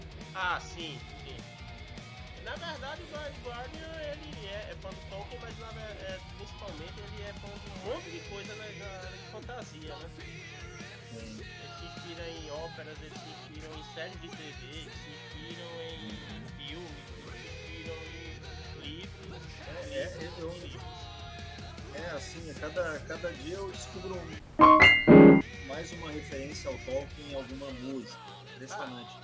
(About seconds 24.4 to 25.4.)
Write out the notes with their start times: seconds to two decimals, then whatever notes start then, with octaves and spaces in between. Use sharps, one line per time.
24.59 D#4 C6 C#6
24.80 B6 C7 F7
25.07 D#3 F3 G3 G#3 C#4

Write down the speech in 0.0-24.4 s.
Ah, sim. Na verdade, o Blind Guardian ele é, é fã do Tolkien, mas na, é, principalmente ele é fã de um monte de coisa na, área de fantasia, né? Eles se inspiram em óperas, eles se inspiram em séries de TV, eles se inspiram em filmes, eles se inspiram em livros, É, é, eu- livros. É assim, a cada, cada dia eu descubro